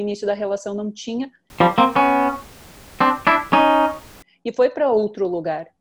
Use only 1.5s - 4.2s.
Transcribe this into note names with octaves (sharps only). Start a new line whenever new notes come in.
F3 G3
A#3 C4
B3 C#4
C4 D4
D4 E4
C#4 D#4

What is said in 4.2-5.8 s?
e foi para outro lugar.